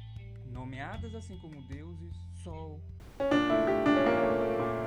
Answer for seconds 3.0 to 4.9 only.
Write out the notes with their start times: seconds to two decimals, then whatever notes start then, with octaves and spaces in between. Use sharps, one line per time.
3.20 C#4
3.31 A#2 D4
3.50 A3 E4
3.67 A3 G4
3.86 A#2 D4
3.96 C#4
4.05 A#2 A#3
4.17 C#4
4.23 A3
4.41 A3
4.60 A#2